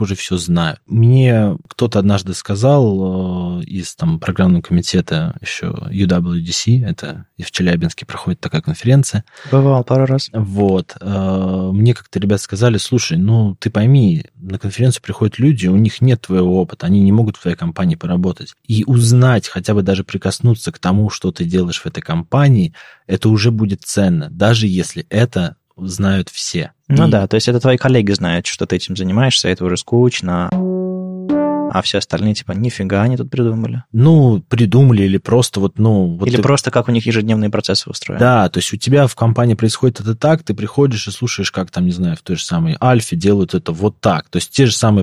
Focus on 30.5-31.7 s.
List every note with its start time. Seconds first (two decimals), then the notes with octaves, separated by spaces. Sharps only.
30.52 F#3
31.29 D4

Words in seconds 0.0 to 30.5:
уже все знают. Мне кто-то однажды сказал э, из там программного комитета еще UWDC, это в Челябинске проходит такая конференция. Бывал пару раз. Вот. Э, мне как-то ребята сказали, слушай, ну, ты пойми, на конференцию приходят люди, у них нет твоего опыта, они не могут в твоей компании поработать. И узнать, хотя бы даже прикоснуться к тому, что ты делаешь в этой компании, это уже будет ценно, даже если это знают все. Ну и... да, то есть это твои коллеги знают, что ты этим занимаешься, это уже скучно,